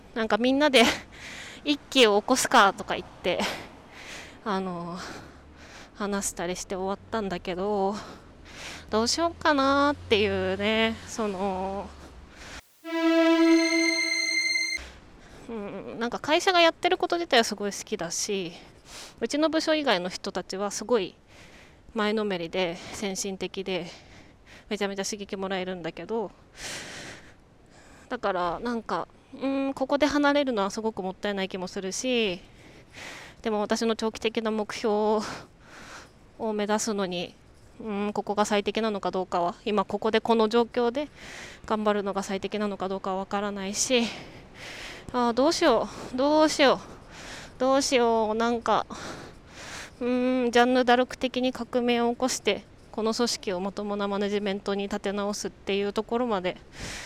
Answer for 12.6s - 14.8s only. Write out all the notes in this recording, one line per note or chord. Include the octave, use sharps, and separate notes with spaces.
E4
C7